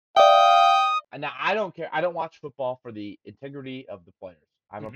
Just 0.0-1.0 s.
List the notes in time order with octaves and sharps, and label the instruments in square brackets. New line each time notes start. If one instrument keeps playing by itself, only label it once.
[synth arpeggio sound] D5 E5 [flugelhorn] F5 [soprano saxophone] G5 [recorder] D#6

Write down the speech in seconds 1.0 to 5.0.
And now I don't care. I don't watch football for the integrity of the players. I'm a Mhm.